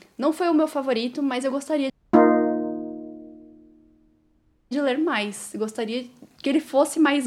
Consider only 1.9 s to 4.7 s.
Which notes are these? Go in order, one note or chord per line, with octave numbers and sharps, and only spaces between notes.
A#3 D#4 F4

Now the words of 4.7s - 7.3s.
de ler mais. Gostaria que ele fosse mais